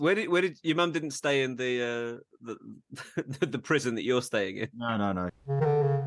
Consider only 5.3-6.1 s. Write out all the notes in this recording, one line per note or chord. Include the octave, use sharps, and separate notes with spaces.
C#3
D#3
D3
C#3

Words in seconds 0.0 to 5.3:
Where did where did your mum didn't stay in the uh, the the prison that you're staying in? No, no, no.